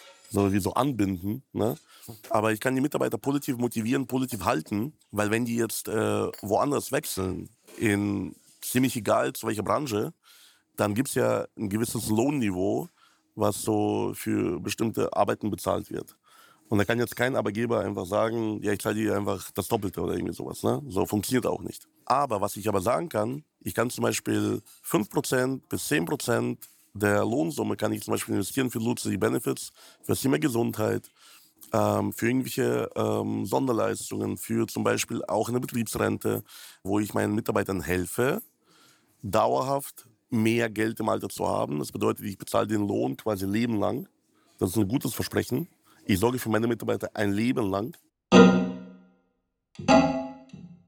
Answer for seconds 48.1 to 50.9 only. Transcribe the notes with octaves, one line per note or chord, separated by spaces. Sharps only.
B2 F#3 C4 D#4 A#4 B4
C4 C#4 E5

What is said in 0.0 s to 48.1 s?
so wie so anbinden. Ne? Aber ich kann die Mitarbeiter positiv motivieren, positiv halten, weil wenn die jetzt äh, woanders wechseln, in ziemlich egal zu welcher Branche, dann gibt's ja ein gewisses Lohnniveau, was so für bestimmte Arbeiten bezahlt wird. Und da kann jetzt kein Arbeitgeber einfach sagen, ja, ich zahle dir einfach das Doppelte oder irgendwie sowas. Ne? So funktioniert auch nicht. Aber was ich aber sagen kann, ich kann zum Beispiel 5% bis 10% der Lohnsumme kann ich zum Beispiel investieren für zusätzliche Benefits, für das Thema Gesundheit, ähm, für irgendwelche ähm, Sonderleistungen, für zum Beispiel auch eine Betriebsrente, wo ich meinen Mitarbeitern helfe, dauerhaft mehr Geld im Alter zu haben. Das bedeutet, ich bezahle den Lohn quasi Leben lang. Das ist ein gutes Versprechen. Ich sorge für meine Mitarbeiter ein Leben lang.